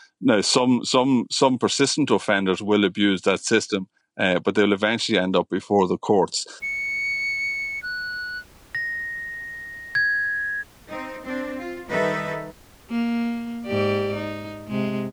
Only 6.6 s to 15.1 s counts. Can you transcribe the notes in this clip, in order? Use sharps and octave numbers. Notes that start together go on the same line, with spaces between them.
C#7
F#6
A#6
G#6
C4 D#4
C4 D4
F4
D#3 G3 D#4 A4 B4 E5
A#3
G#2 G4 D5
D#4
C3 G#3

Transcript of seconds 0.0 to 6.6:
no some some some persistent offenders will abuse that system, uh, but they'll eventually end up before the courts.